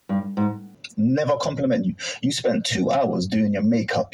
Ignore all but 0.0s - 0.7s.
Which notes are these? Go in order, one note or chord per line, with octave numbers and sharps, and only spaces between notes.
G2
G#2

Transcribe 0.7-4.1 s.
never compliment you. You spent two hours doing your makeup.